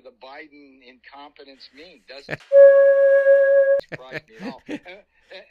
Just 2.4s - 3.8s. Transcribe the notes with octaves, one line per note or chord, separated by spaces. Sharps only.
C#5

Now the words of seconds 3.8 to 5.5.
surprise me at all. And,